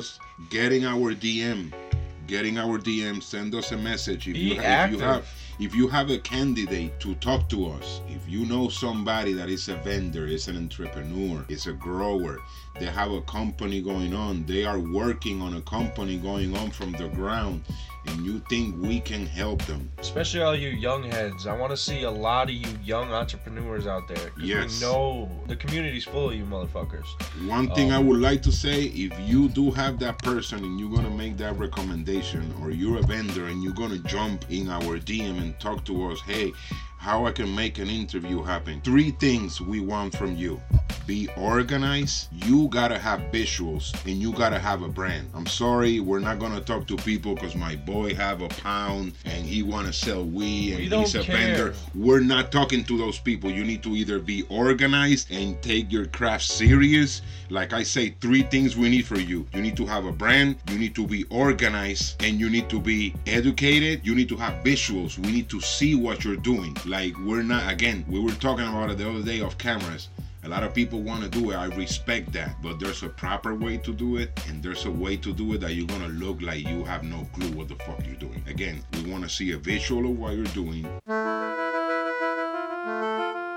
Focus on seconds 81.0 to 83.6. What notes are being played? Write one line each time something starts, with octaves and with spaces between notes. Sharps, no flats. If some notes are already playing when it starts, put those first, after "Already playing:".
A3
E4
B4
E4
E4
B4
B4
E4
E4
F4
F4
A3
A4
F4
F4